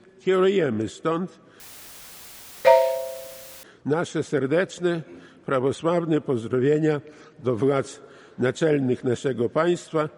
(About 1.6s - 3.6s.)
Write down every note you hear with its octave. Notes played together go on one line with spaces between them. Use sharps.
C5 C#5 E5 A#5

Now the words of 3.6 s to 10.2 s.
nasze serdeczne, prawosławne pozdrowienia do władz naczelnych naszego państwa